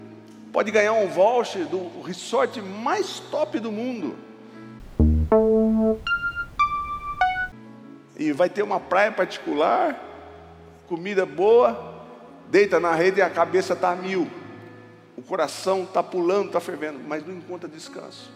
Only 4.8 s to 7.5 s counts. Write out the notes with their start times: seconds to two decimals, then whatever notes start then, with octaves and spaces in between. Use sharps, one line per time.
5.00 D#2
5.32 A3
6.07 F6
6.59 D6
7.21 F#5